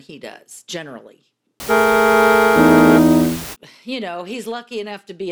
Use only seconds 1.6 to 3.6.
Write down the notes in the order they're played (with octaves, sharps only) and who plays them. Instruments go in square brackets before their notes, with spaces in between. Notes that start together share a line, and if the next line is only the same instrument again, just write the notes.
[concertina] A3 G#4 A#4
[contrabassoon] E2 [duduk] D#4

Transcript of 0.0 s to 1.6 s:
he does generally